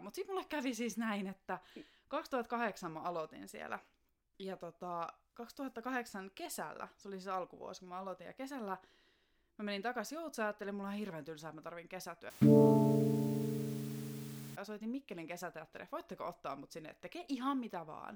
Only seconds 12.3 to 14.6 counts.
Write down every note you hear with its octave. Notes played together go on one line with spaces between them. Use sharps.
C#3 A3 D4